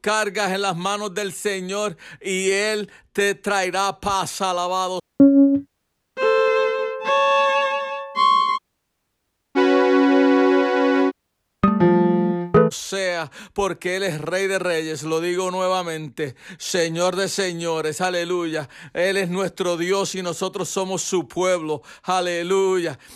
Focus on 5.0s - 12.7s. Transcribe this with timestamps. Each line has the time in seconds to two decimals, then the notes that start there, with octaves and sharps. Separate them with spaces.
5.20 C#4
6.17 A4 C5
7.03 C#5 A5
8.16 C6 C#6
9.55 C#4 F#4 B4
11.63 G3 A3 D#6
11.80 F3
12.54 E3 A3 G#4 A4 B4